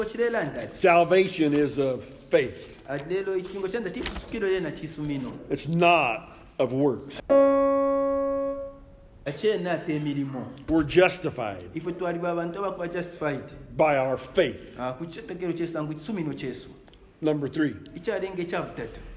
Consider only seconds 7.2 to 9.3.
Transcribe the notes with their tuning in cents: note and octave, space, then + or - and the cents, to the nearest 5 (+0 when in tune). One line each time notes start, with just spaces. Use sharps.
C#4 -10